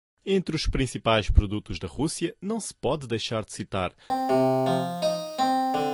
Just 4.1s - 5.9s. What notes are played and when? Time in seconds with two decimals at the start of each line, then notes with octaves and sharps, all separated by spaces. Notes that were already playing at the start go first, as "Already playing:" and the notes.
Already playing: C4
4.29 C3
4.66 F3
5.02 D#4
5.39 C4
5.74 D3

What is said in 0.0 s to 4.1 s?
Entre os principais produtos da Rússia, não se pode deixar de citar